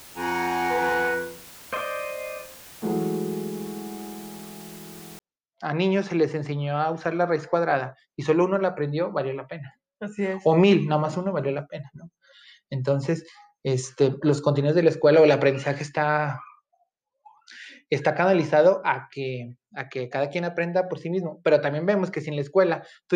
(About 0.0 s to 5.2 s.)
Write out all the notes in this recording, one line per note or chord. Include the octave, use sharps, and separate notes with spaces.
F2 F#5 G#5 A#5
B4
C5 D5 D#5 C6
E3 F#3 G#3 A3 F#4